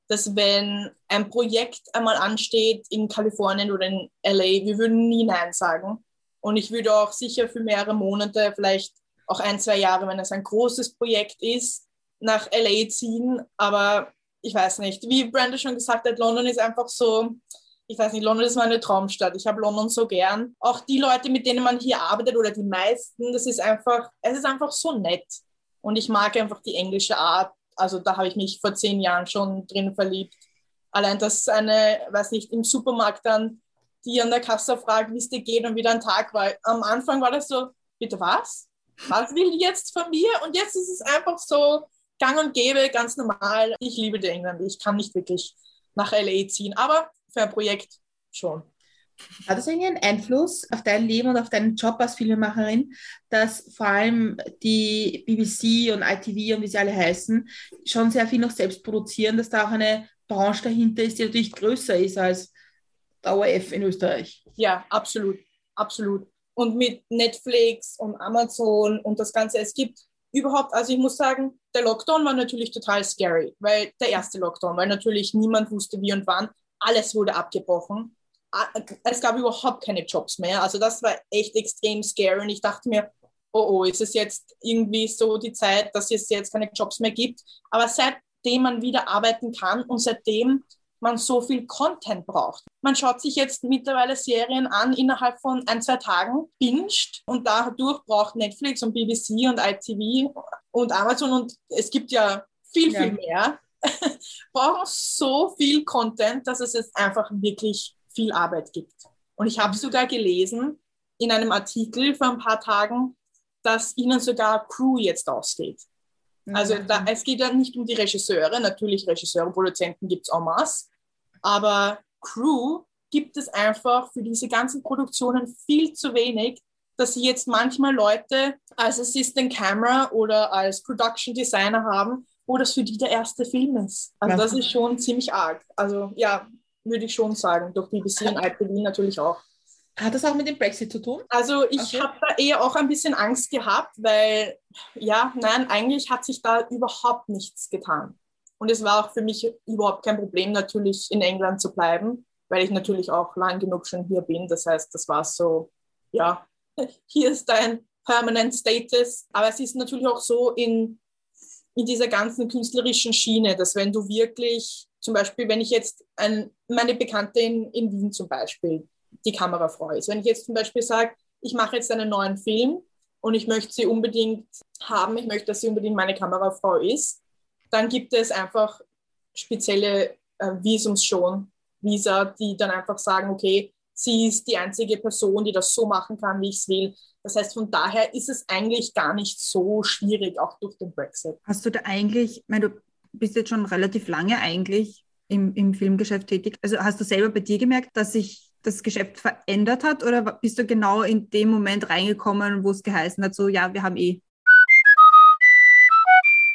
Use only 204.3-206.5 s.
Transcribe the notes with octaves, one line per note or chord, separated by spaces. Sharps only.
F#6
C7
G#6
D#6
D#6
B6
E6
F#5
D7